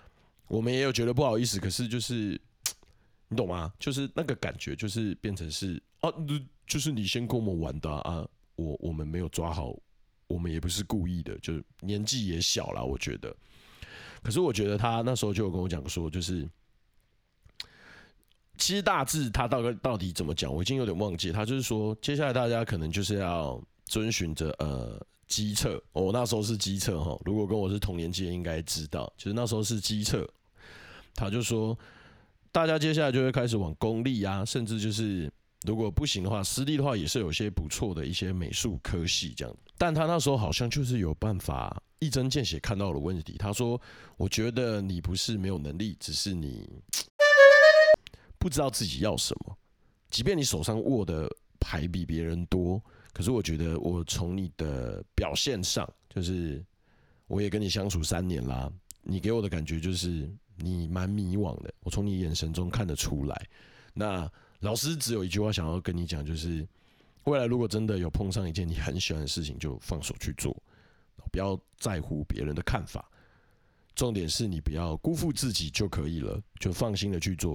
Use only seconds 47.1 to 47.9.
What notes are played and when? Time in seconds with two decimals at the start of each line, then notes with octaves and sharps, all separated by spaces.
47.20 D5
47.37 C#5
47.49 D5
47.61 D#5
47.74 D#5